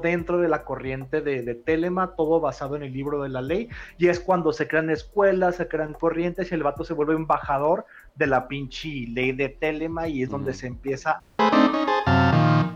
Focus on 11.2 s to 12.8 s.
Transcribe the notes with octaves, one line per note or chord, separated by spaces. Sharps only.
A3 G#4 B4 C5
A3 C4 D4 D#4
C#4 D#4
G#4 C5 A5
F#2 C3 F5 A5
A#2 D#3 F3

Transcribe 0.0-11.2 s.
dentro de la corriente de, Telema, todo basado en el libro de la ley, y es cuando se crean escuelas, se crean corrientes y el vato se vuelve embajador de la pinche ley de Telema y es donde se empieza